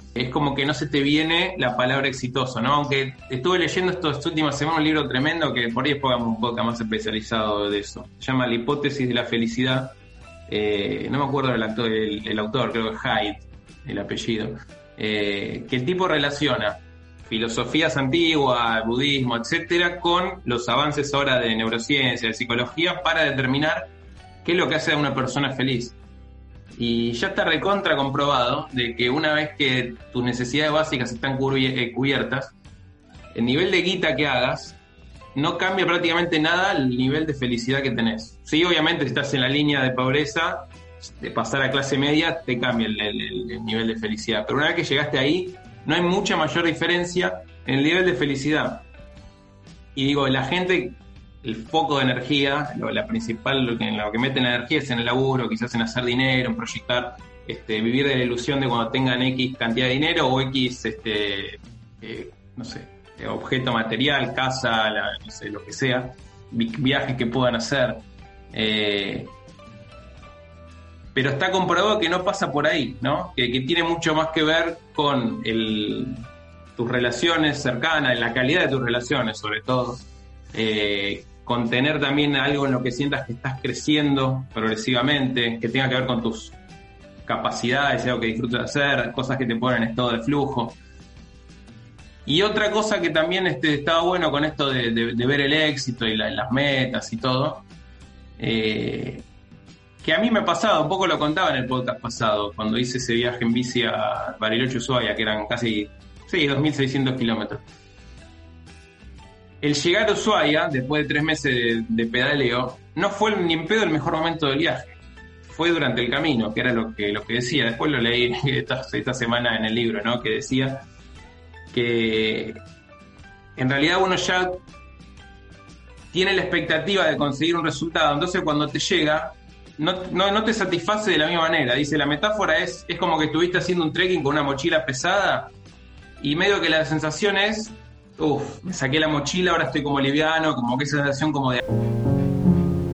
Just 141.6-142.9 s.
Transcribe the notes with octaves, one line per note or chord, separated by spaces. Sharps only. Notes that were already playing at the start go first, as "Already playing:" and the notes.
Already playing: C5
A#2 G#3
F#2 C#3 F#3
F2 C#3 F3